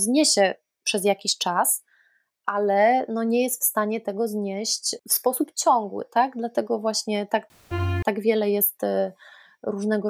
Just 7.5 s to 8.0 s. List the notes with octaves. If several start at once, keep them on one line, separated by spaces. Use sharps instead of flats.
F#2 F4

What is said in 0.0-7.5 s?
zniesie przez jakiś czas, ale no nie jest w stanie tego znieść w sposób ciągły, tak? Dlatego właśnie tak,